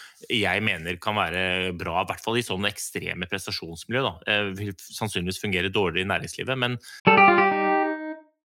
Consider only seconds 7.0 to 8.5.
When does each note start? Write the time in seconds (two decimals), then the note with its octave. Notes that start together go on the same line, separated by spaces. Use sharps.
7.07 G3 A4
7.17 G4
7.28 F4
7.38 G4
7.51 D#4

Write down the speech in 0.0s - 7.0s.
jeg mener kan være bra, i hvert fall i sånne ekstreme prestasjonsmiljø. Da. Eh, vil sannsynligvis fungere dårligere i næringslivet, men